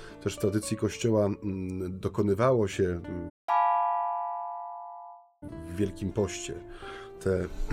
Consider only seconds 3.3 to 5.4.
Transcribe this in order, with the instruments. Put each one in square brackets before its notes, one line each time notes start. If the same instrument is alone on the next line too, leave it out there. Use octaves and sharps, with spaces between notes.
[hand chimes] F5 G#5 A5 B5 D6